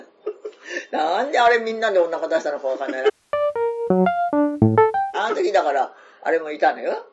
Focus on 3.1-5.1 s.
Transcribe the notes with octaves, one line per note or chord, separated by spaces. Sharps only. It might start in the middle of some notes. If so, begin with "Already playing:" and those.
D5
A#4
F#3
F5
D4
A2
A4
G5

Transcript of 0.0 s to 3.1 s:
なんであれみんなでお腹出したのかわかんない。